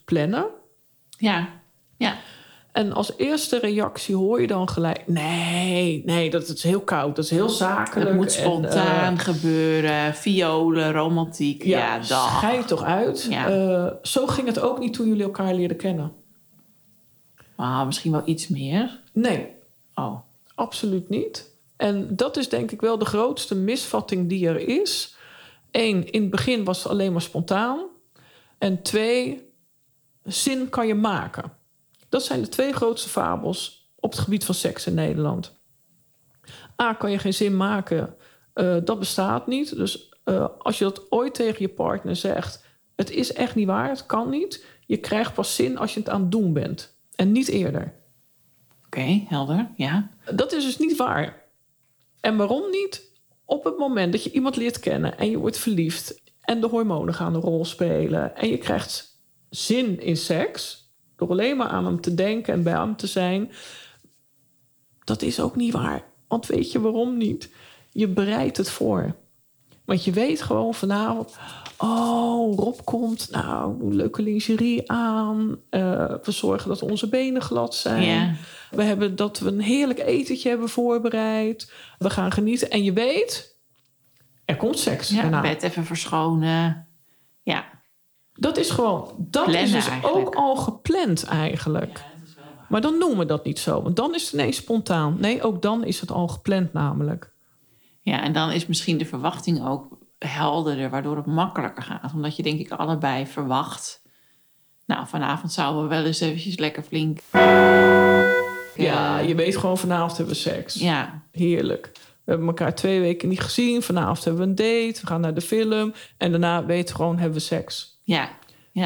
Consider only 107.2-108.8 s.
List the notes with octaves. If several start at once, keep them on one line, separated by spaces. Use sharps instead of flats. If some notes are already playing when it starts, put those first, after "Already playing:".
G2 F#4 B4 E5